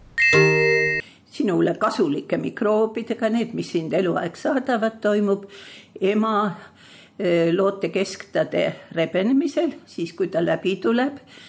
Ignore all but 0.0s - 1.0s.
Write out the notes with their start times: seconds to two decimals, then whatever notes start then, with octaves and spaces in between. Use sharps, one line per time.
0.18 A#6 C7 E7
0.33 D#3 D#4 G4 A#4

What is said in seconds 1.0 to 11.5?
sinule kasulike mikroobidega, need, mis sind eluaeg saadavad, toimub ema eh, lootekesktade rebenemisel, siis kui ta läbi tuleb